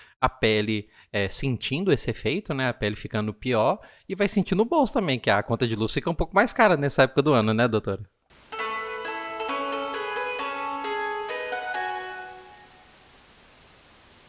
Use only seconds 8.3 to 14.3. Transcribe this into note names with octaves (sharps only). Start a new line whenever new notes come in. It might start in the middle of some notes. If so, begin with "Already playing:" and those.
A4
A3 B4
E4 A4
A4
C#4 B4
A4
G#4 B4
B4
C#4 A4
G#4
D#4 B4
F#5
F#4 G#5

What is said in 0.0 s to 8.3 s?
a pele é, sentindo esse efeito, né? A pele ficando pior e vai sentir no bolso também, que a conta de luz fica um pouco mais cara nessa época do ano, né, doutora?